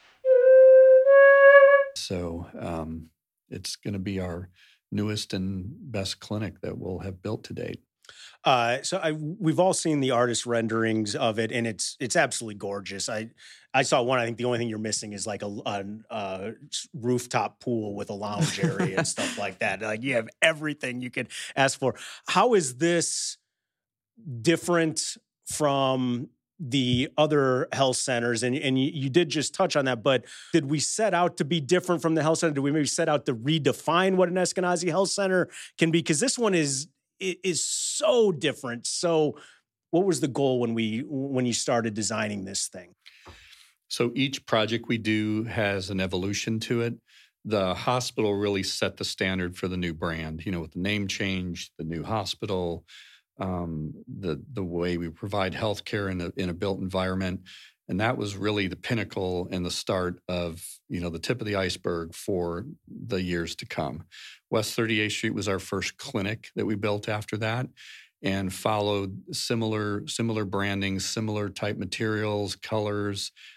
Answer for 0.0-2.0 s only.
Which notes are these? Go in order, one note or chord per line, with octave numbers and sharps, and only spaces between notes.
C5
B4
C5
C#5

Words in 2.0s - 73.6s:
So um, it's going to be our newest and best clinic that we'll have built to date. Uh, so I, we've all seen the artist renderings of it, and it's it's absolutely gorgeous. I I saw one. I think the only thing you're missing is like a, a, a rooftop pool with a lounge area and stuff like that. Like you have everything you could ask for. How is this different from the other health centers and, and you, you, did just touch on that but did we set out to be different from the health center? Did we maybe set out to redefine what an eskenazi health center can be? Because this one is is so different. So what was the goal when we when you started designing this thing? So each project we do has an evolution to it. The hospital really set the standard for the new brand you know with the name change the new hospital um, the the way we provide healthcare in a in a built environment, and that was really the pinnacle and the start of you know the tip of the iceberg for the years to come. West 38th Street was our first clinic that we built after that, and followed similar similar branding, similar type materials, colors,